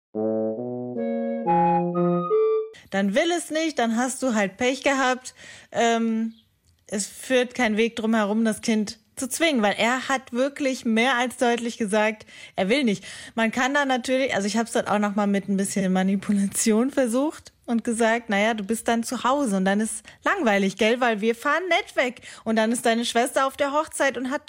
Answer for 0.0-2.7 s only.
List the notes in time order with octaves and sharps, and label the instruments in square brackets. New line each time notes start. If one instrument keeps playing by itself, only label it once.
[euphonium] A2
B2
[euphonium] A#3 [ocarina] C#5
[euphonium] F3 [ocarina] G#5
[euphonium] F3 [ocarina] D#6
[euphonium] A4 [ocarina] D6